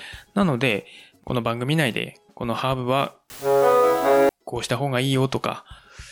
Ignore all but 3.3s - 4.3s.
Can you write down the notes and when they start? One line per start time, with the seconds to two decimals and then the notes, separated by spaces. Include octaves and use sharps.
3.41 C#3
3.61 B3
3.82 E4
4.01 C#3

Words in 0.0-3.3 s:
なので、この番組内で、このハーブは